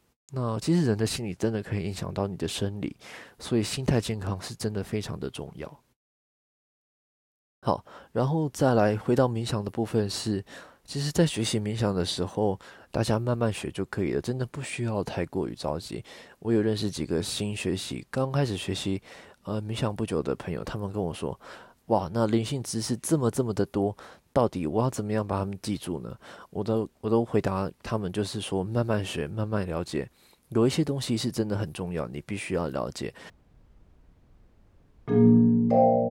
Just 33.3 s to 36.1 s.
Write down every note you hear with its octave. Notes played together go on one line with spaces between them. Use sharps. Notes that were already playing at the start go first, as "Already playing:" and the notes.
A#2 F3 F#3 A#3 D4 G#4
A#4 C5 D5 E5 F5 G5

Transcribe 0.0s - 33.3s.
那其实人的心理真的可以影响到你的生理，所以心态健康是真的非常的重要。好，然后再来回到冥想的部分是。其实，在学习冥想的时候，大家慢慢学就可以了，真的不需要太过于着急。我有认识几个新学习、刚开始学习呃冥想不久的朋友，他们跟我说：“哇，那灵性知识这么这么的多，到底我要怎么样把他们记住呢？”我都我都回答他们，就是说慢慢学，慢慢了解。有一些东西是真的很重要，你必须要了解，